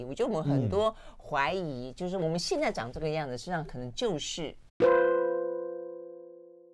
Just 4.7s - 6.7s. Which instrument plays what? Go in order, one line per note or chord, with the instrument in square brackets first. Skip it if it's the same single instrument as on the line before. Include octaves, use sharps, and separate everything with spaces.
[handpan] F4 B4 C5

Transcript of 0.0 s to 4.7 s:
我觉得我们很多怀疑，嗯、就是我们现在长这个样子，实际上可能就是